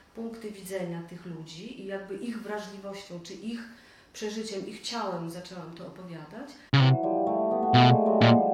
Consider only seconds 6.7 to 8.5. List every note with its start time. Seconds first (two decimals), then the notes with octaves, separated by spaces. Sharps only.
6.73 C#3
6.79 C3 E3 F#3
7.03 F3 G3
7.27 G3 A3
7.51 A3 B3
7.62 A3 B3
7.74 B2 G#3 A#3
7.90 G3 A3
8.06 F#3 G#3
8.21 A#2 F3 G3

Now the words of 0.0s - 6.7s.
punkty widzenia tych ludzi i jakby ich wrażliwością, czy ich przeżyciem, ich ciałem zaczęłam to opowiadać.